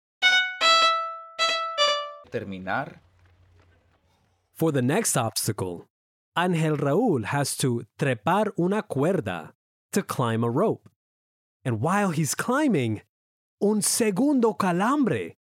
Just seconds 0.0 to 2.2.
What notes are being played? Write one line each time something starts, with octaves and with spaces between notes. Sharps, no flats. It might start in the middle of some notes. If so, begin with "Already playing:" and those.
F#5
E5
E5
D5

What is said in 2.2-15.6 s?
terminar? for the next obstacle, Angel Raul has to trepar una cuerda to climb a rope. And while he's climbing, un segundo calambre,